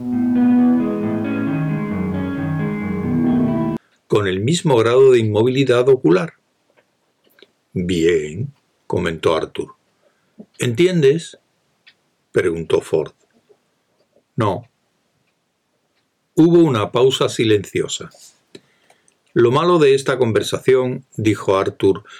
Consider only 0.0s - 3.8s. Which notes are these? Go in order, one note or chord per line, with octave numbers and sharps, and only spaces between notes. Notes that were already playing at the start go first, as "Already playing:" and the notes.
Already playing: B2
A2
B3
E3
G#3
A2
C#4
D#3
G#3
F#2
C#4
D#3
G#3
F#2
B2 D#3
E3
D#2 D#3 A3
E4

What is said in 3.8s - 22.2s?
con el mismo grado de inmovilidad ocular. Bien, comentó Arthur. ¿Entiendes? preguntó Ford. No. Hubo una pausa silenciosa. Lo malo de esta conversación, dijo Arthur